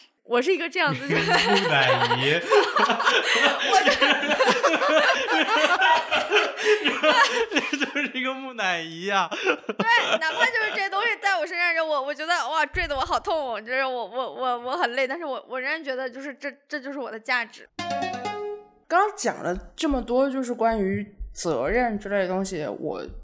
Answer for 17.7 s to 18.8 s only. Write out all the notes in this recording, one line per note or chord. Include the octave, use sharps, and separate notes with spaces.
F4
C#4
F#4
B3
G#4